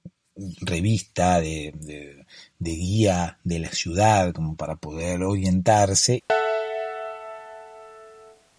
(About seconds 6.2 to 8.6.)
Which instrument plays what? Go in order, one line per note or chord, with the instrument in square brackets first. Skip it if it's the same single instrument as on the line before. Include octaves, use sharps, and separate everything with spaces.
[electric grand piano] A4 E5 F#5 F#6